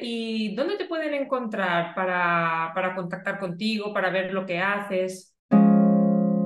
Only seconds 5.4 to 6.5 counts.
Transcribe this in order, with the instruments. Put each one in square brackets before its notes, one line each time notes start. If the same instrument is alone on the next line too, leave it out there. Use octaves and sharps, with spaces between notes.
[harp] F3 G#3 C#4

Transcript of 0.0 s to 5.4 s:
¿Y dónde te pueden encontrar para, para contactar contigo, para ver lo que haces?